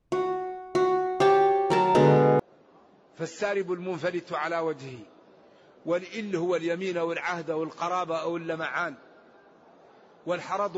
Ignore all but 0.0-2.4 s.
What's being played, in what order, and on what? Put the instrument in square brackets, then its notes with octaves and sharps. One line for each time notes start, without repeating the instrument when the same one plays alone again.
[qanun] F#4
F#4
G4 C#5 A5
F#3 A#4 A5
B2 D3 G#3 B3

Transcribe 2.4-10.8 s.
فالسارب المنفلت على وجهه والإل هو اليمين أو العهد أو القرابة أو اللمعان والحرض